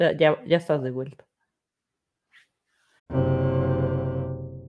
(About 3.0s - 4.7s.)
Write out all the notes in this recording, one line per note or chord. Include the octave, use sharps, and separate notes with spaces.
F#1 C3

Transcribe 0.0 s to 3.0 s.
ya, ya estás de vuelta.